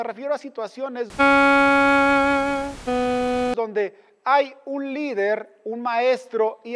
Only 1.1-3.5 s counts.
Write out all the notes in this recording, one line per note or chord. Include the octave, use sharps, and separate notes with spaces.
C#4
B3